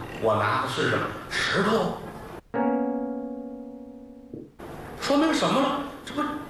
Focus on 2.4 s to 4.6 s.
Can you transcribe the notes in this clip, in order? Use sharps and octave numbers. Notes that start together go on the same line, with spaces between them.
A#3 B3 C#4 A#4